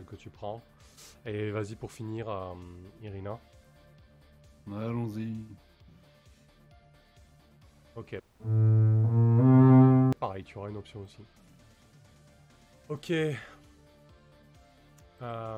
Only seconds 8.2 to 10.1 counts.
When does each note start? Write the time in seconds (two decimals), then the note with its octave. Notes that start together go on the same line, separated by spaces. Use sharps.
8.44 A2
9.08 A#2
9.40 C3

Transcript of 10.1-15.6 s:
pareil, tu auras une option aussi. Ok.